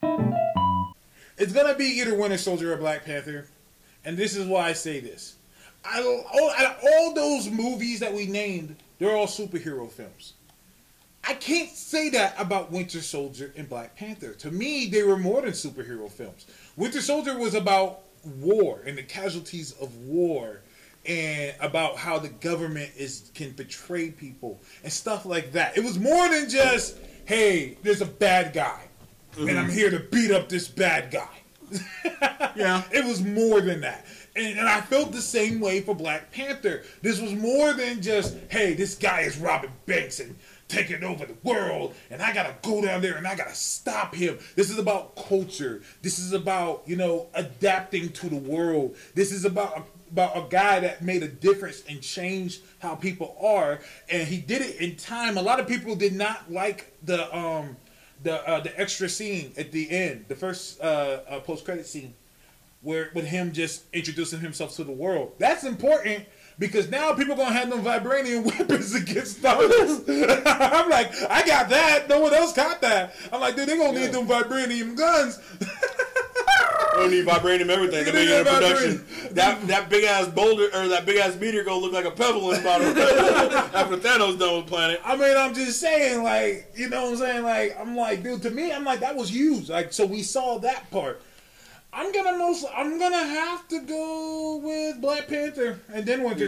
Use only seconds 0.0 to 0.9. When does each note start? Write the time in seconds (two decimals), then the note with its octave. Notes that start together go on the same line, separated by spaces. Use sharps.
0.03 D#4 E4
0.18 B2 G3 A3
0.32 E5 F5
0.55 F#2 B5